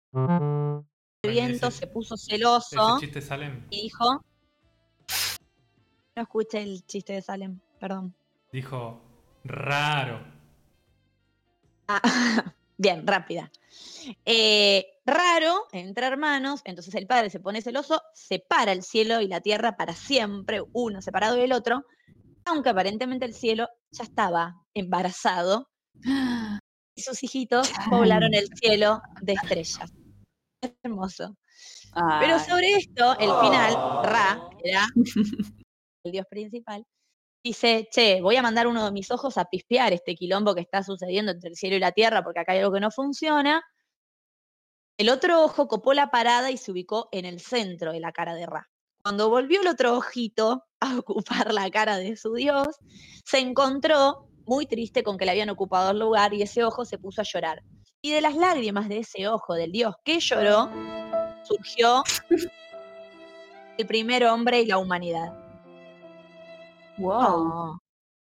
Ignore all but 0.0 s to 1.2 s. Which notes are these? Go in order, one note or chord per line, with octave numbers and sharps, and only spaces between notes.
C3
F3
D3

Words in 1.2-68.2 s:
ese- viento, se puso celoso Ese chiste Salem y dijo. No escuché el chiste de Salem, perdón. dijo raro. Ah, bien, rápida. Eh, raro, entre hermanos, entonces el padre se pone celoso, separa el cielo y la tierra para siempre, uno separado del otro, aunque aparentemente el cielo ya estaba embarazado y sus hijitos poblaron el cielo de estrellas. hermoso. Pero sobre esto, el final, Ra, que era el dios principal, dice, che, voy a mandar uno de mis ojos a pispear este quilombo que está sucediendo entre el cielo y la tierra porque acá hay algo que no funciona. El otro ojo copó la parada y se ubicó en el centro de la cara de Ra. Cuando volvió el otro ojito a ocupar la cara de su dios, se encontró muy triste con que le habían ocupado el lugar y ese ojo se puso a llorar. Y de las lágrimas de ese ojo del dios que lloró, surgió el primer hombre y la humanidad. Wow.